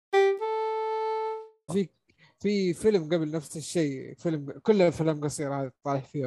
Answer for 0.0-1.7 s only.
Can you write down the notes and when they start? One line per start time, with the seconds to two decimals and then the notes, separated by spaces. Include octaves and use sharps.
0.13 G4
0.41 A4